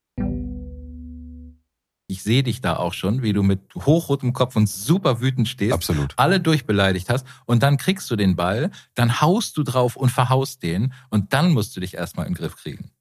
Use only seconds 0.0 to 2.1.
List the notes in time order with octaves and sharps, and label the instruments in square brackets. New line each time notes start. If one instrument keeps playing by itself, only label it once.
[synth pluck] A1 G3 [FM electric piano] D2 B3